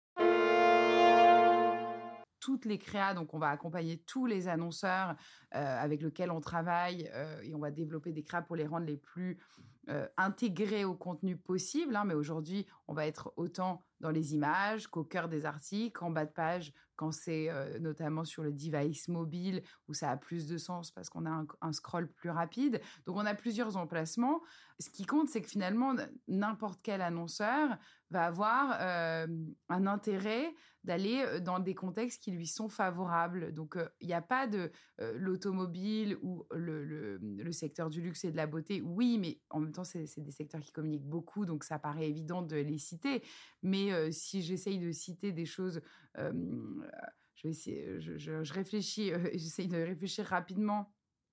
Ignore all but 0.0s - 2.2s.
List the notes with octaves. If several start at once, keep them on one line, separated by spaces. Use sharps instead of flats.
A#2 A3 F4